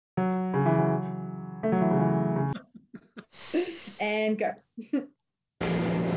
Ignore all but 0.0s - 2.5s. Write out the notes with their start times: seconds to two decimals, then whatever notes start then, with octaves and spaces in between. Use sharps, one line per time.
0.17 F#3
0.54 C#3
0.66 E3
0.79 F#3
1.63 A3
1.72 F#3
1.81 E3
1.91 C#3
1.99 E3
2.36 C#3